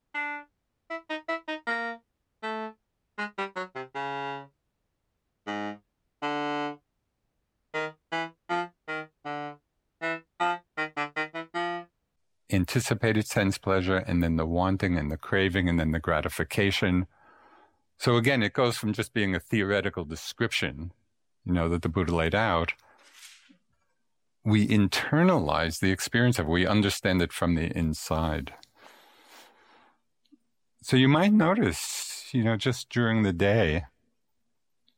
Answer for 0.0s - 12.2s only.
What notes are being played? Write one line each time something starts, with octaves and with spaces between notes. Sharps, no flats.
D4
E4
D#4
E4
D#4
A#3
A3
G#3
G3
F#3
C3
C#3
G#2
D3
D#3
E3
F3
D#3
D3
E3
F3
D#3
D3
D#3
E3
F3